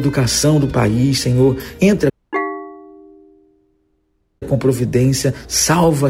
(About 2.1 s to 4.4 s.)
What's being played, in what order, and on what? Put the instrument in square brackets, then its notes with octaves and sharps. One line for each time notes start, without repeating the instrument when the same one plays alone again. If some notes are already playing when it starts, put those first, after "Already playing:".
[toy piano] D#4 G4 F5